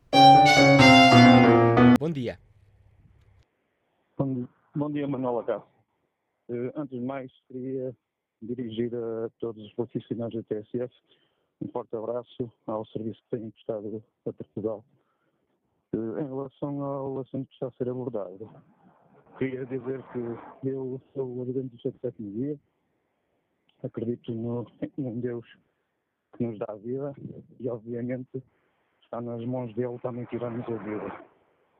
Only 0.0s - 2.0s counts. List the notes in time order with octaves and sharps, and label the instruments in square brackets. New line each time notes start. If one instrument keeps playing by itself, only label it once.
[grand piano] C#3 C#4 [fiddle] G5
[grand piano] D3 D4
[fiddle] F#5
[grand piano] C#3 C#4
[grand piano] C3 C4 [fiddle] F5
[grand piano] B2 B3
C4
B3
A#2 A#3
B2 B3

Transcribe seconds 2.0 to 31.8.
Bom dia. Bom, bom dia, Manuela Cá. Uh, antes de mais, queria dirigir a todos os profissionais da TSF um forte abraço ao serviço que têm prestado a Portugal. Uh, em relação ao assunto que está a ser abordado, queria dizer que eu sou o Adventista do sétimo dia, acredito no, num Deus que nos dá a vida e, obviamente, está nas mãos dele também tirar-nos a vida.